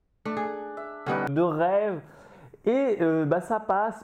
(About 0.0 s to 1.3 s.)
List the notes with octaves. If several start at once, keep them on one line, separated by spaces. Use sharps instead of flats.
A3 D4
G#4
E5
D3 G3 B3 C#4 D#4 F#4